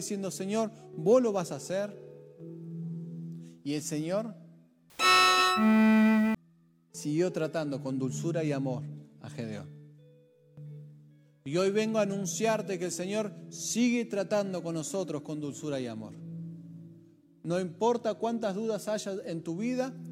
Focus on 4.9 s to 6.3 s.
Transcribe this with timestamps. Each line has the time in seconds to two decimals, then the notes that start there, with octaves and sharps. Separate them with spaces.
5.01 F#4 E6
5.57 A3